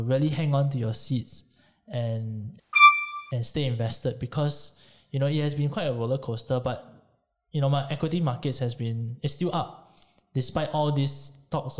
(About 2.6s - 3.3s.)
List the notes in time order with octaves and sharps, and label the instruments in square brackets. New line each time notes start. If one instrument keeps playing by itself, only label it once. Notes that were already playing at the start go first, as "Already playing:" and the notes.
[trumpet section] D6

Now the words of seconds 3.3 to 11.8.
and stay invested because you know it has been quite a roller coaster. But you know my equity markets has been it's still up despite all these talks